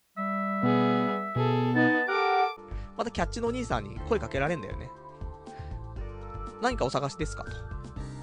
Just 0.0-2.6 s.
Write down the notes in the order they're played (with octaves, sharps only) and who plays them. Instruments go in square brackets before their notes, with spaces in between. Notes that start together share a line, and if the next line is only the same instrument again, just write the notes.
[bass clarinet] G3 [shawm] E5
[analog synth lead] B2 [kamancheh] B3 G#4
[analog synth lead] B2 [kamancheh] G#4 A4
[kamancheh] B3 D#5 [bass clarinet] D#4 [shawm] A5
[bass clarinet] G4 [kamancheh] A4 D6 [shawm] A#4 [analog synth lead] F#5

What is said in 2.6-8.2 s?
またキャッチのお兄さんに声かけられんだよね。何かお探しですかと。